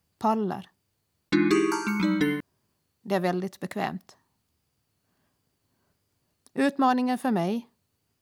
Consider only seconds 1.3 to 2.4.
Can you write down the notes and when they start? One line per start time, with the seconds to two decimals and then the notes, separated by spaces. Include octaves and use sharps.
1.32 E3 G#3 D4 D#4 F4
1.51 D#4 E4 G4 G#4 C#6 D#6
1.72 A5 A#5 D6 F6 G6
1.87 G#3 C#7
2.00 F#3 G3 D#4 D5
2.21 D3 D4 A4 A6 C7